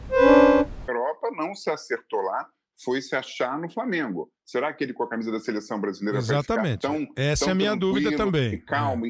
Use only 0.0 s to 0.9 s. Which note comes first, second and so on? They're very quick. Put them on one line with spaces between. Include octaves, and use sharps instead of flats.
C5 B4 C#4 D4